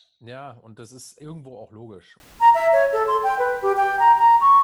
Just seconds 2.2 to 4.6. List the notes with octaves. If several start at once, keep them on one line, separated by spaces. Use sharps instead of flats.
A#5
E5
C#5
A4
C6
G5
B4
G4
G5
A#5
A#5
C#6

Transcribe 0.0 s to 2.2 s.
Ja, und das ist irgendwo auch logisch.